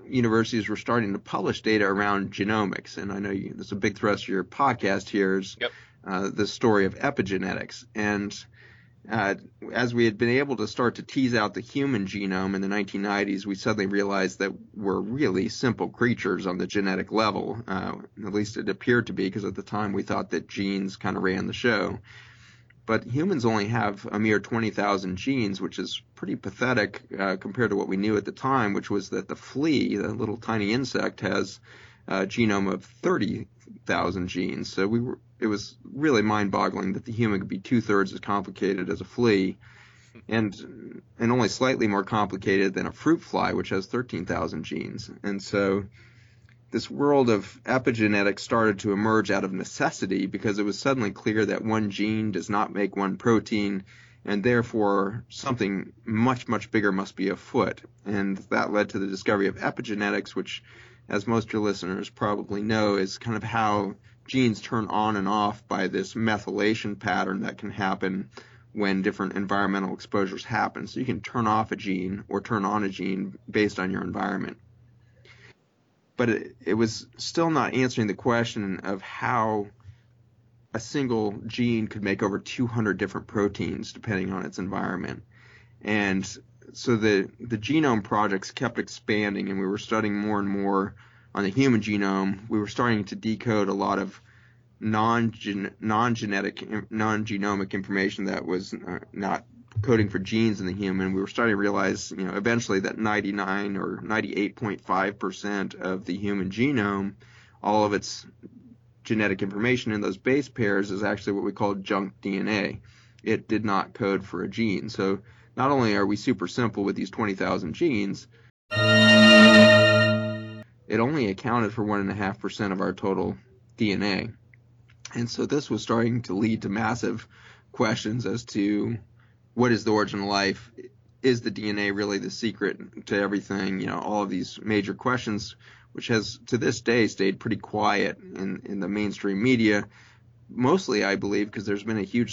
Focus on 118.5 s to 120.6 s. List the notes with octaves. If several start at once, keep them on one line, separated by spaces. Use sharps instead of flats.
A2 D#5 F6 A#6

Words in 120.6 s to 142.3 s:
it only accounted for 1.5% of our total DNA. And so this was starting to lead to massive questions as to what is the origin of life? Is the DNA really the secret to everything? You know, all of these major questions, which has to this day stayed pretty quiet in, in the mainstream media. Mostly, I believe, because there's been a huge